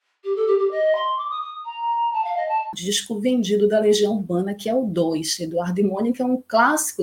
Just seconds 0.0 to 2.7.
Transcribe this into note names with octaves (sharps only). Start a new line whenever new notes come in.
G4
A4
G4
G4
D#5
C6
D6
D#6
D#6
A#5
A5
F5
D#5
A5